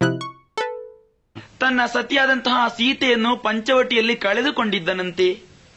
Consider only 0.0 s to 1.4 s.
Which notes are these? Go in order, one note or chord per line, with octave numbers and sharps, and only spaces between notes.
C3 F3 E4 D#5 F#6
C#6
A4 B4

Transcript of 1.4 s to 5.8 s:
ತನ್ನ ಸತಿಯಾದಂತಹ ಸೀತೆಯನ್ನು ಪಂಚವಟಿಯಲ್ಲಿ ಕಳೆದುಕೊಂಡಿದ್ದನಂತೆ.